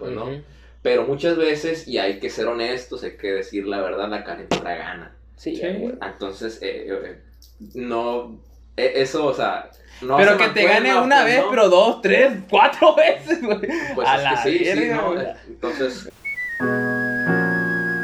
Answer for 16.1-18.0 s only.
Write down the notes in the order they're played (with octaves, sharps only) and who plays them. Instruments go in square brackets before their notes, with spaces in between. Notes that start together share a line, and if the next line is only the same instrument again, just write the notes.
[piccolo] C#7
B6
A#6
[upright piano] B2 G#3 B3 F#4 [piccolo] G#6
[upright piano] A#2 F3 A#3 C#4 F#4